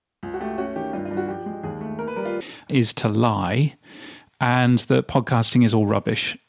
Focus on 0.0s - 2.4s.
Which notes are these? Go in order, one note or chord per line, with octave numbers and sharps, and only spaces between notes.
C#2
F#4
A3 G4
C#4 F#4
D#3 G4
G2 F4
F4
G2
F#4
F3 G4
G#3
D#2 G#4
A3
A#3 A#4
B4
G3 A#4
F4